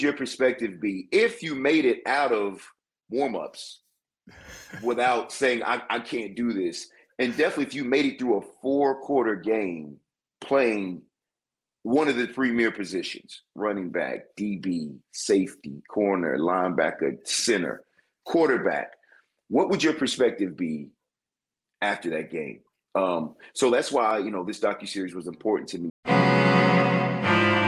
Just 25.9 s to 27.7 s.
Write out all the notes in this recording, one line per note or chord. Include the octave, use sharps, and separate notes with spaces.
C3 F3 F#3 G#3 B3 C#4
G#2 F3 D4 E4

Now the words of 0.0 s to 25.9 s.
your perspective be if you made it out of warmups without saying I, I can't do this? And definitely if you made it through a four quarter game playing one of the premier positions running back, DB, safety, corner, linebacker, center, quarterback. What would your perspective be after that game? Um, so that's why you know this docu series was important to me